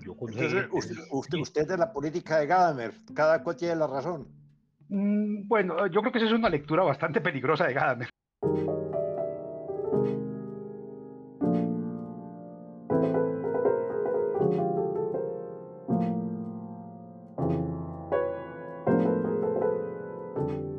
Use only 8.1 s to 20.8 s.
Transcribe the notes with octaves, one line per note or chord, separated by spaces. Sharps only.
F#2 D#3 G3 G#4 A#4
C#5 D#5
D5 E5
D5 E5
G4
G#4
A4
C3 D#3 G#3 G#4 A#4
A#2 F3 A3 D4
A2 E3 A3 C4 E4 B4
C5
A4 B4
A#4
B4
A#4 C5
G#4 A#4
B4
G#4 A#4
G4
D3 F3 G#3 C#4 F#4 G#4
F4 G4
G4 A4
G4 A4
A#4 C5
A2 F3 A#3
F2 C#3 E3
B4 C#5
A2 F3 G#3 B3 D4 A#4 C5
A4 B4
G#4 A#4
A4 B4
C5
A4 B4
F2 D3 G3 G4 A4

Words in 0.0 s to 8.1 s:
Yo usted, usted, es de la política de Gadamer, cada cual tiene la razón. Mm, bueno, yo creo que esa es una lectura bastante peligrosa de Gadamer.